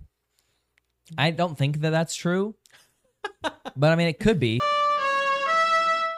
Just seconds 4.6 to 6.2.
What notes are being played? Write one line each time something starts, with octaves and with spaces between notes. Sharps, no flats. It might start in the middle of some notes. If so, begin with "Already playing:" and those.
Already playing: D5
C#5
E5